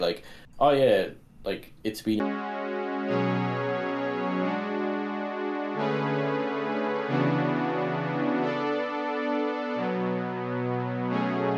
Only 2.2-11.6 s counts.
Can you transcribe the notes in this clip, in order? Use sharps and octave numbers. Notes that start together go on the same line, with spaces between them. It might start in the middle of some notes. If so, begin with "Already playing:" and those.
Already playing: G#3 C#4 F#4
B2 F#3 C#4 G#4 C#5
G#3 D4 F#4
D3 A3 C#4 G#4 B4
C#3 E3 B3 D4 F#4
B3 D4 A4 D5
B2 F#3 B3
B2 F#3 A3 C#4 G#4